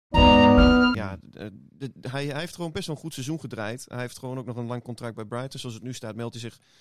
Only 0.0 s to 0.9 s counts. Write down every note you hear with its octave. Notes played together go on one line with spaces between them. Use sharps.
D#2 G#2 B3 D#4 D5 A#5
E4 F6